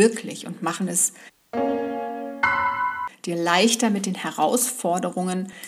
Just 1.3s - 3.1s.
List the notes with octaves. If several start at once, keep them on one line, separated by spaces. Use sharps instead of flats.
A#3 C#4
B5 C6 E6 F#6 B6 C7